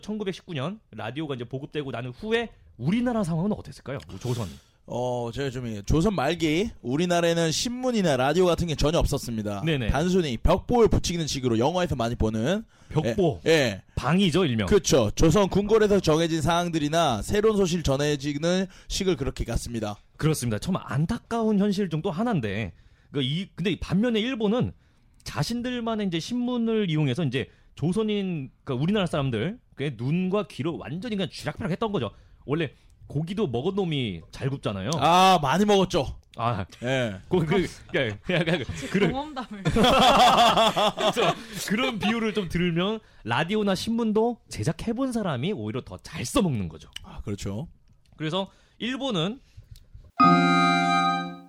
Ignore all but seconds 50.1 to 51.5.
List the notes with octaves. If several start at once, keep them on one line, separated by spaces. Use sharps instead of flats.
F3 C4 C#4 F5 G5 D#6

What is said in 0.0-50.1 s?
1919년 라디오가 이제 보급되고 나는 후에 우리나라 상황은 어땠을까요? 조선. 어, 제가 좀, 이- 조선 말기, 우리나라에는 신문이나 라디오 같은 게 전혀 없었습니다. 네네. 단순히 벽보를 붙이는 식으로 영화에서 많이 보는. 벽보, 예. 예. 방이죠 일명. 그렇죠. 조선 궁궐에서 정해진 사항들이나 새로운 소식 전해지는 식을 그렇게 갔습니다. 그렇습니다. 참 안타까운 현실 중 또 하나인데, 그 이, 근데 반면에 일본은 자신들만의 이제 신문을 이용해서 이제 조선인, 그 우리나라 사람들, 그 눈과 귀를 완전히 그냥 쥐락펴락 했던 거죠. 원래 고기도 먹은 놈이 잘 굽잖아요. 아, 많이 먹었죠. 아, 예. 그, 그, 그, 약간 그런, 경험담을. 그래서 그런 비유를 좀 들으면 라디오나 신문도 제작해본 사람이 오히려 더 잘 써먹는 거죠. 아, 그렇죠. 그래서 일본은